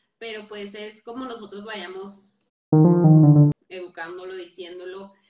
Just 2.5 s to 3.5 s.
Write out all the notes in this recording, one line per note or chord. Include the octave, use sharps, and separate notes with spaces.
D#3
F3
D#3
D3
D3